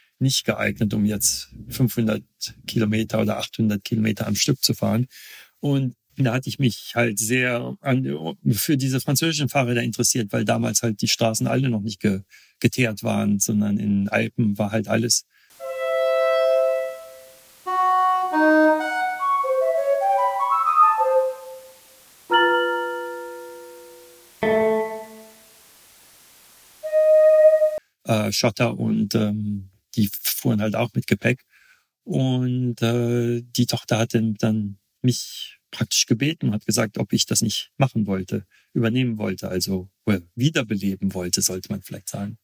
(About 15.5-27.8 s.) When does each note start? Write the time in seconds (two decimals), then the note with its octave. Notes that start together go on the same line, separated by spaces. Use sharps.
15.61 C5 E5
17.66 F#4
18.32 D#4
18.80 F#5
19.20 C#6
19.44 C5
19.61 E5
19.77 C#5
20.01 G5
20.17 B5
20.39 C#6
20.51 E6
20.65 D#6
20.82 A5
20.99 C5
22.30 F4 B4 A#5 F6 A6 F#7
24.43 A3
26.83 D#5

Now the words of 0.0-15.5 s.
nicht geeignet, um jetzt 500 Kilometer oder 800 Kilometer am Stück zu fahren. Und da hatte ich mich halt sehr an, für diese französischen Fahrräder interessiert, weil damals halt die Straßen alle noch nicht ge, geteert waren, sondern in Alpen war halt alles